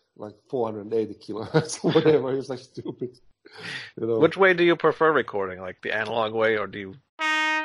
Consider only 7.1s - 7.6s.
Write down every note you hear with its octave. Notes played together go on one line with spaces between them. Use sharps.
D#4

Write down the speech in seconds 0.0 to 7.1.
like 480 kilohertz or whatever. It's like stupid. You know, Which way do you prefer recording? Like the analog way or do you